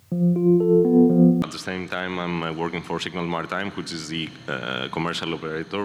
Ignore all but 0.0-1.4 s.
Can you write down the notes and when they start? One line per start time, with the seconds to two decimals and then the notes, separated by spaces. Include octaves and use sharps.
0.12 F3
0.36 F4
0.60 A4
0.85 B3
1.10 F3